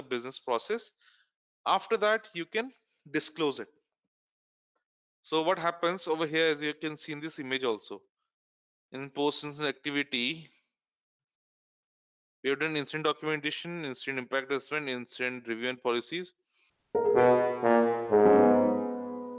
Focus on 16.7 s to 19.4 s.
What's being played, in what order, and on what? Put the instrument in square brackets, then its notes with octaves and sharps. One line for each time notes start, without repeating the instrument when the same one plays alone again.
[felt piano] A#4
G#4
[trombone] B2 [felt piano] F#4
[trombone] A#2
[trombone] G#2 [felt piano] G#4
[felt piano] C#4
B3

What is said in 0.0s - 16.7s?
business process. After that you can disclose it. So what happens over here as you can see in this image also in post incident activity we have done incident documentation incident impact assessment incident review and policies